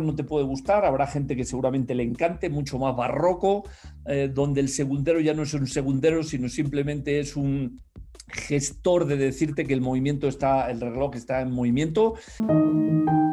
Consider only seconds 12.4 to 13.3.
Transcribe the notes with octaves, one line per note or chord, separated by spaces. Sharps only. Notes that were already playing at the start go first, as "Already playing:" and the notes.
Already playing: A3
D#3 D#5
D#3
D#3
D#3 G5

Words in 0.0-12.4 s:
no te puede gustar, habrá gente que seguramente le encante, mucho más barroco, donde el segundero ya no es un segundero, sino simplemente es un gestor de decirte que el movimiento está, el reloj está en movimiento.